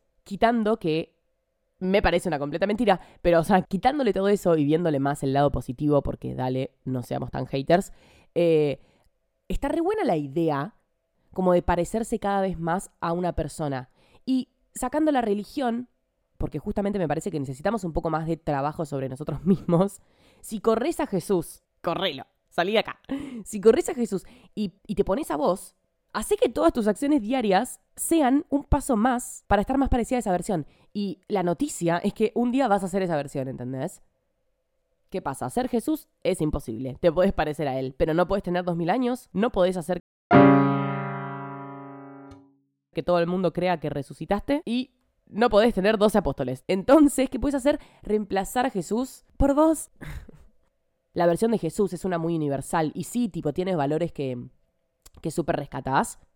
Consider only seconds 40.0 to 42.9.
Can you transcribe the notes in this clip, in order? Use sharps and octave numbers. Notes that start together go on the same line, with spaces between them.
C#3 G3 F5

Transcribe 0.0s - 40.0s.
quitando que me parece una completa mentira, pero o sea, quitándole todo eso y viéndole más el lado positivo, porque dale, no seamos tan haters, eh, está re buena la idea como de parecerse cada vez más a una persona. Y sacando la religión, porque justamente me parece que necesitamos un poco más de trabajo sobre nosotros mismos, si corres a Jesús, correlo, salí de acá. Si corres a Jesús y, y te pones a vos, Hace que todas tus acciones diarias sean un paso más para estar más parecida a esa versión. Y la noticia es que un día vas a hacer esa versión, ¿entendés? ¿Qué pasa? Ser Jesús es imposible. Te puedes parecer a él, pero no puedes tener dos mil años, no podés hacer